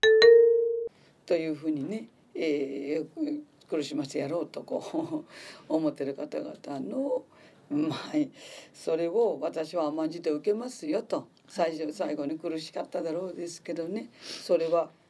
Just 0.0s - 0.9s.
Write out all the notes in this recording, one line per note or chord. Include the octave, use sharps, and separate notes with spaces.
A4
A#4